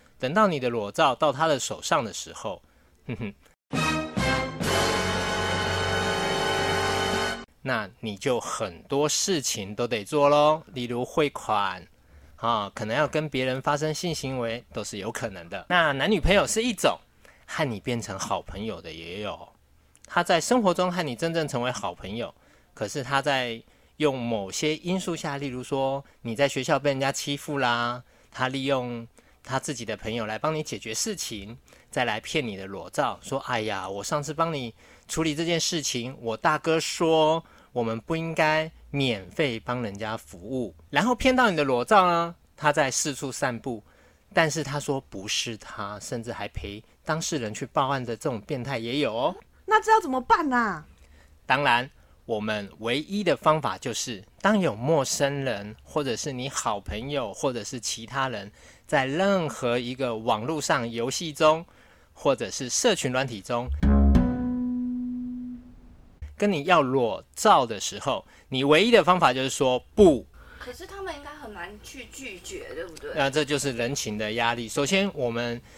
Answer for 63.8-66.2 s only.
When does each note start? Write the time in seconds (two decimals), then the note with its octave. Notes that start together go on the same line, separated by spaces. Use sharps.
63.83 C#2
64.15 B3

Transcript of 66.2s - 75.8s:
跟你要裸照的时候，你唯一的方法就是说不。可是他们应该很难去拒绝，对不对？那这就是人情的压力。首先，我们